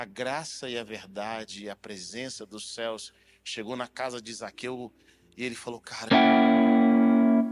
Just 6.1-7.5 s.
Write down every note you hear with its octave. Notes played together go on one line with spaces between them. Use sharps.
A#3 C#4 D4 E4 F#5 G5